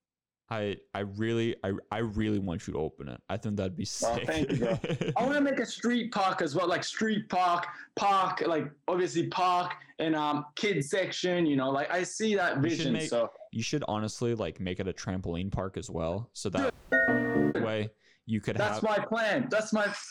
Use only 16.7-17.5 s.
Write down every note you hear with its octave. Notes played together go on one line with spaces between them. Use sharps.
C5 E5
B2 A#3 D4
D2